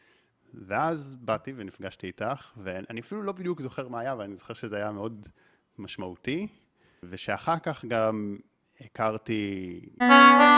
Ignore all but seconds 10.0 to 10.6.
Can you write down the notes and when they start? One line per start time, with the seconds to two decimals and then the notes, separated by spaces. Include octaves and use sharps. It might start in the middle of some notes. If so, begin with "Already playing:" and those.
Already playing: B3
10.10 C#4
10.39 D4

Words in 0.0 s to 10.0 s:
ואז באתי ונפגשתי איתך, ואני אפילו לא בדיוק זוכר מה היה, אבל אני זוכר שזה היה מאוד משמעותי, ושאחר כך גם הכרתי